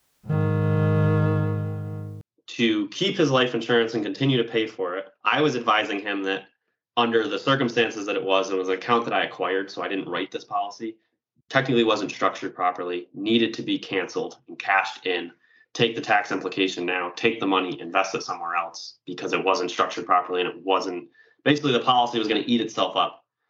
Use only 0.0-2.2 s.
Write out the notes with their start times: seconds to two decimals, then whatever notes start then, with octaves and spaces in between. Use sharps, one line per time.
0.26 G#2 D#3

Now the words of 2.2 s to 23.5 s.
to keep his life insurance and continue to pay for it. I was advising him that under the circumstances that it was, it was an account that I acquired, so I didn't write this policy, technically wasn't structured properly, needed to be canceled and cashed in. Take the tax implication now, take the money, invest it somewhere else because it wasn't structured properly and it wasn't basically the policy was going to eat itself up